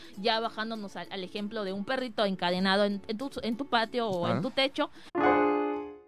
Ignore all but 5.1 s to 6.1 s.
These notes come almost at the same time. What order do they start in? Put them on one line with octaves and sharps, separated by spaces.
F4 D4 G#4 F#5 C5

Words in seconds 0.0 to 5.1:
ya bajándonos al, al ejemplo de un perrito encadenado en, en tu, en tu patio o Claro. en tu techo,